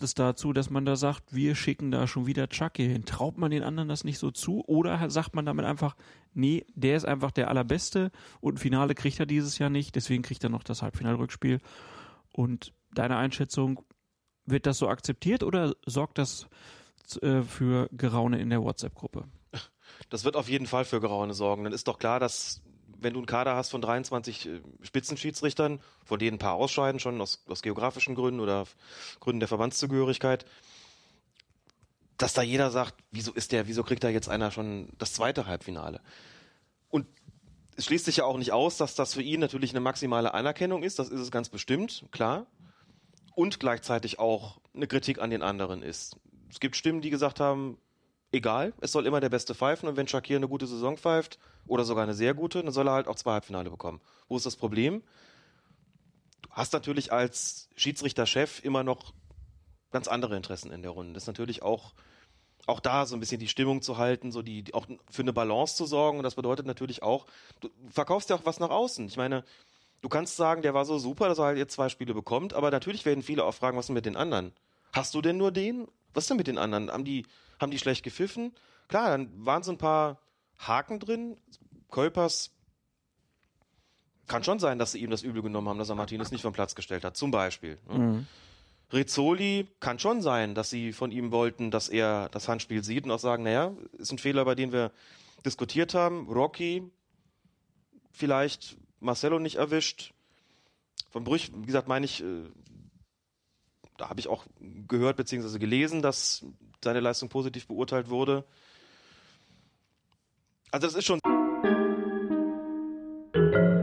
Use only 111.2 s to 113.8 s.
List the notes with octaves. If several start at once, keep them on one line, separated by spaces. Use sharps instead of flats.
B3 D#4 E4 F#4 F5 A#5
G#3 A3 G4 G#6
D#4
E2 D#3 E3 F#4 G#4 A#4
G#2 F3 C5 C#5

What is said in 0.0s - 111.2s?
es dazu, dass man da sagt, wir schicken da schon wieder Chucky hin? Traut man den anderen das nicht so zu? Oder sagt man damit einfach, nee, der ist einfach der Allerbeste und Finale kriegt er dieses Jahr nicht, deswegen kriegt er noch das Halbfinalrückspiel. Und deine Einschätzung, wird das so akzeptiert oder sorgt das äh, für Geraune in der WhatsApp-Gruppe? Das wird auf jeden Fall für Geraune sorgen. Dann ist doch klar, dass wenn du einen Kader hast von 23 äh, Spitzenschiedsrichtern, von denen ein paar ausscheiden, schon aus, aus geografischen Gründen oder Gründen der Verbandszugehörigkeit, dass da jeder sagt, wieso ist der, wieso kriegt da jetzt einer schon das zweite Halbfinale? Und es schließt sich ja auch nicht aus, dass das für ihn natürlich eine maximale Anerkennung ist, das ist es ganz bestimmt, klar. Und gleichzeitig auch eine Kritik an den anderen ist. Es gibt Stimmen, die gesagt haben, egal, es soll immer der Beste pfeifen und wenn Shakir eine gute Saison pfeift oder sogar eine sehr gute, dann soll er halt auch zwei Halbfinale bekommen. Wo ist das Problem? Du hast natürlich als Schiedsrichterchef immer noch ganz andere Interessen in der Runde. Das ist natürlich auch auch da so ein bisschen die Stimmung zu halten, so die, auch für eine Balance zu sorgen. Und das bedeutet natürlich auch, du verkaufst ja auch was nach außen. Ich meine, du kannst sagen, der war so super, dass er halt jetzt zwei Spiele bekommt, aber natürlich werden viele auch fragen, was ist mit den anderen? Hast du denn nur den? Was ist denn mit den anderen? Haben die, haben die schlecht gepfiffen? Klar, dann waren so ein paar Haken drin. Kolpers kann schon sein, dass sie ihm das übel genommen haben, dass er Martinez nicht vom Platz gestellt hat, zum Beispiel. Ne? Rizzoli kann schon sein, dass sie von ihm wollten, dass er das Handspiel sieht und auch sagen, naja, ist ein Fehler, bei dem wir diskutiert haben. Rocky vielleicht Marcelo nicht erwischt. Von Brüch, wie gesagt, meine ich, äh, da habe ich auch gehört bzw. gelesen, dass seine Leistung positiv beurteilt wurde. Also das ist schon